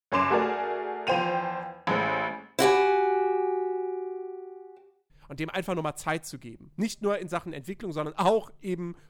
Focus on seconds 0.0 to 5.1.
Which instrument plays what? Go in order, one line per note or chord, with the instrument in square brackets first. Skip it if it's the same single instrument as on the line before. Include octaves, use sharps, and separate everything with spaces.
[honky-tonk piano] F#1 F#2 C#4 C6 D6 E7
A3 F#4 G#4 A#4 D5
E2 F3 C5 G5 D#7 F7
A1 G#3 C5
[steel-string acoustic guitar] E4 F#4 G4 G#5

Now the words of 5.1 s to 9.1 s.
Und dem einfach nochmal Zeit zu geben. Nicht nur in Sachen Entwicklung, sondern auch eben,